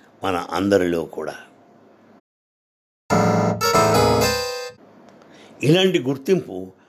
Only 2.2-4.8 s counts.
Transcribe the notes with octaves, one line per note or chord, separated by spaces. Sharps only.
A1 E2 G2 F3
A4 A#4 C#5
E2 A2 E3 A3 D#4 C5
A1 D#2 C3 G#4 B4 B5
B4 C5 D#5 G5 A5 C6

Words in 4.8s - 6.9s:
ఇలాంటి గుర్తింపు